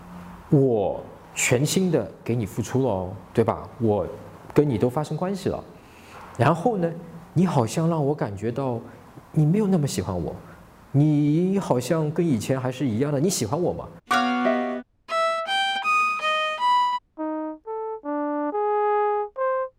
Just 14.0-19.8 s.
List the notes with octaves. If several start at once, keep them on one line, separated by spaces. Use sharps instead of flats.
B3 F#4 C#5 F5 D6 F#6
G4 D#5 E5
E5
G5
D#6
D#5
B5
D#4
A4
D4
G#4
C5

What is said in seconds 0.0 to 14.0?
我全心的给你付出了，对吧？我跟你都发生关系了，然后呢，你好像让我感觉到你没有那么喜欢我，你好像跟以前还是一样的，你喜欢我吗？